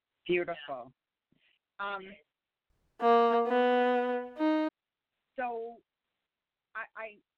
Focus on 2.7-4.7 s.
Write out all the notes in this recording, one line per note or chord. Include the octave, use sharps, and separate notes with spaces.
A#3
B3
D#4